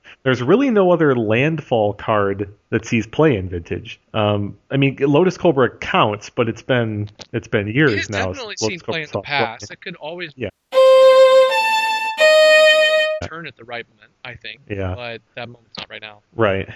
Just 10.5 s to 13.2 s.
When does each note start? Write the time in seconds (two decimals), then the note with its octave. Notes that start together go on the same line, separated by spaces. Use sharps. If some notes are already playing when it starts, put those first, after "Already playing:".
10.72 C5
11.50 A5
12.18 D#5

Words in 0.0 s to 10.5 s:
There's really no other landfall card that sees play in Vintage. Um, I mean, Lotus Cobra counts, but it's been it's been years it's now. definitely seen play in the past. Play. It could always yeah.